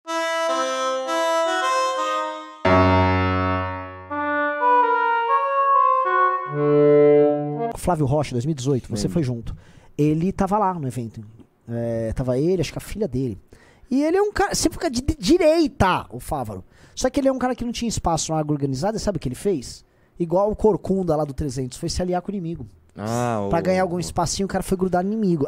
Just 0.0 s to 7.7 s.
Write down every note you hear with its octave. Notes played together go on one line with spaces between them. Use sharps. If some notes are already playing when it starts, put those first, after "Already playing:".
E4
C4
E4
F#4
C5
D#4
F#2
D4
B4
A#4
C#5
C5
F#4
D3
A#3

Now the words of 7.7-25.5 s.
com o Flávio Rocha, 2018? Você foi junto. Ele tava lá no evento. É, tava ele, acho que a filha dele. E ele é um cara. Você fica de de direita, o Fávaro. Só que ele é um cara que não tinha espaço na água organizada. E sabe o que ele fez? Igual o Corcunda lá do 300. Foi se aliar com o inimigo. Ah, Pra o- ganhar algum espacinho, o cara foi grudar no inimigo.